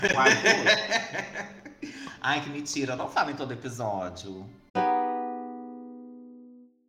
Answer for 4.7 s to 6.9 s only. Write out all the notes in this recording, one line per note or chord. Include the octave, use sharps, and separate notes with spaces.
B3 D#4 G4 G#4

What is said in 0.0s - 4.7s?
Quatro. Ai, que mentira, não fala em todo episódio.